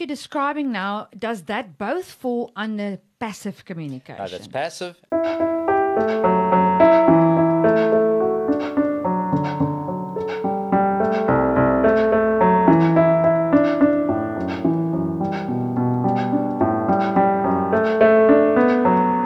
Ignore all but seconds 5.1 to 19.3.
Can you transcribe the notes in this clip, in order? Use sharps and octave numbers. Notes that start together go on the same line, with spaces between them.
E4
E4
G4
A3
F#3
F#3
E4
E3
E4
A3
A3
F#4
D4
D4
F#3
D3
D3
F#3
A4
G3
G3
A3
C2
C2
A3
A3
F#3
E3
E4
E4
D4
D4
A2
F#2
E3
F#2
G3
B2
B2
G3
D4
A2
G3
G3
F#2
A3
A3
D4
B3
F#3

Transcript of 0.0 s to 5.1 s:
you're describing now, does that both fall under passive communication? Uh, that's passive